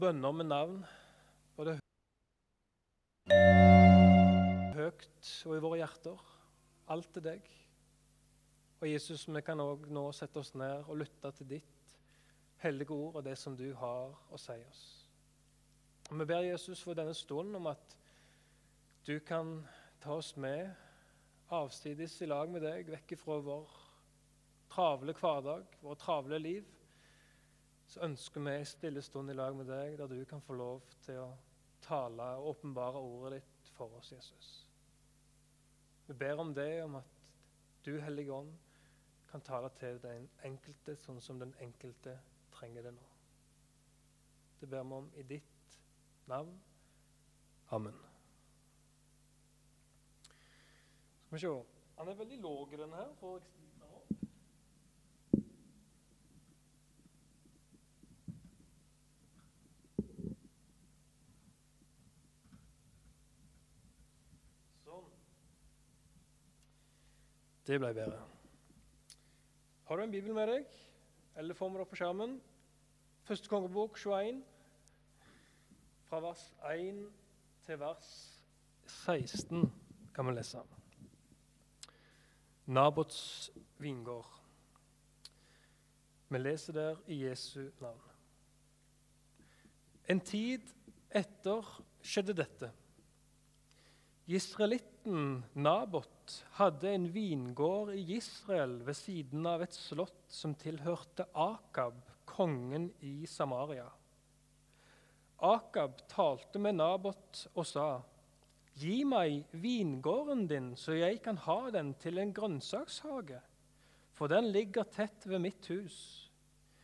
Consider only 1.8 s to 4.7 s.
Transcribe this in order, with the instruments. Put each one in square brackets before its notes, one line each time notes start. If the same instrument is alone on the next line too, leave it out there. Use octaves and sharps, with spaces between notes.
[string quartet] F#2 F5 [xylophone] D5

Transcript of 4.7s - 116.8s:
høyt og i våre hjerter. Alt til deg. Og Jesus, vi kan òg nå sette oss ned og lytte til ditt hellige ord og det som du har å si oss. Og Vi ber Jesus for denne stunden om at du kan ta oss med avsides i lag med deg, vekk fra vår travle hverdag, vår travle liv. Så ønsker vi en stille stund i lag med deg, der du kan få lov til å tale og åpenbare ordet ditt for oss, Jesus. Vi ber om det, om at du, Hellige Ånd, kan tale til den enkelte sånn som den enkelte trenger det nå. Det ber vi om i ditt navn. Amen. Skal vi se Han er veldig låg, den her. Får jeg stige opp? Sånn. Det ble bedre. Har du en bibel med deg? Eller får vi det på skjermen? Første kongebok 21 fra vers 1 til vers 16 kan vi lese. Nabots vingård. Vi leser der i Jesu navn. En tid etter skjedde dette. Israelitten Nabot hadde en vingård i Israel ved siden av et slott som tilhørte Akab, kongen i Samaria. Akab talte med Nabot og sa, Gi meg vingården din, så jeg kan ha den til en grønnsakshage, for den ligger tett ved mitt hus.